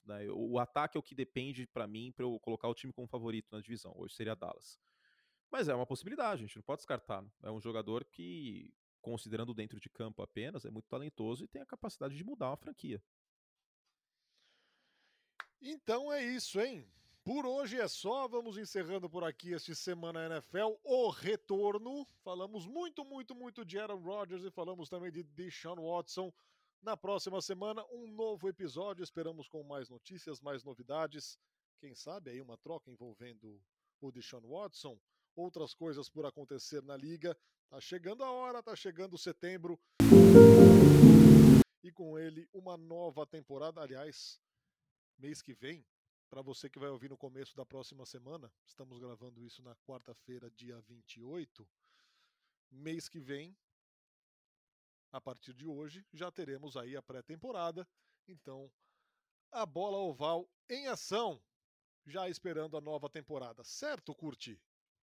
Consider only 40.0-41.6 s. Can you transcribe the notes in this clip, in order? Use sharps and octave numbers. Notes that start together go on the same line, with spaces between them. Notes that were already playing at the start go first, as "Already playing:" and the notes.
Already playing: A1
G2 F3 A3
A1 A#4
G2 F3 A3
D2
C3 E3 A3
D2
C3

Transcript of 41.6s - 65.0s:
e com ele uma nova temporada. Aliás, mês que vem para você que vai ouvir no começo da próxima semana, estamos gravando isso na quarta-feira, dia 28. Mês que vem, a partir de hoje, já teremos aí a pré-temporada. Então, a bola oval em ação, já esperando a nova temporada. Certo, Curti?